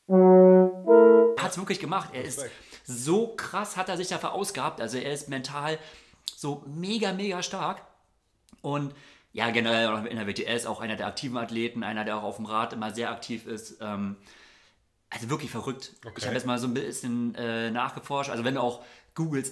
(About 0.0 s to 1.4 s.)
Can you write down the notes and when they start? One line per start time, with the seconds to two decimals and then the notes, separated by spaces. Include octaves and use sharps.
0.11 F#3
0.88 A3 E4 A#4